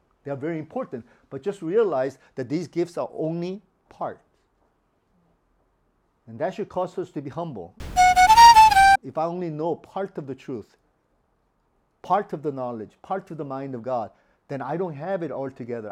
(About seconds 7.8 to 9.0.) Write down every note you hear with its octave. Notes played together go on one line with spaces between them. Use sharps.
F#5
F#5
A5
A#5
A5
G#5
G5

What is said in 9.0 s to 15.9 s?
If I only know part of the truth, part of the knowledge, part of the mind of God, then I don't have it all together.